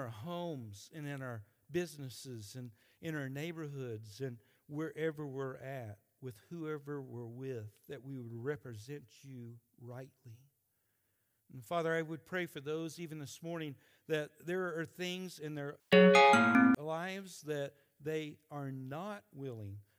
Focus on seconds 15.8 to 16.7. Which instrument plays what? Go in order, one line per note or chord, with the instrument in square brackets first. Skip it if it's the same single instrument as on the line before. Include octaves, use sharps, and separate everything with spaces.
[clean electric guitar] F#3 [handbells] G#4 C#5
[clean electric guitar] F5 G#5 [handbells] D#6
[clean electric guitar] A2 A#3 [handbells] F6
[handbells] C4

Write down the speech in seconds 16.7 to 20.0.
lives that they are not willing